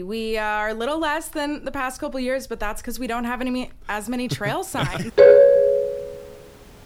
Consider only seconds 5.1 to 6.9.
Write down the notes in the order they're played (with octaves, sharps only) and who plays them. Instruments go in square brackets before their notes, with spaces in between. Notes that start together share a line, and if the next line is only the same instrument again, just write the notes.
[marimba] G#4 B4 C#5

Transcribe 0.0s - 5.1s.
We are a little less than the past couple years, but that's because we don't have any as many trail signs.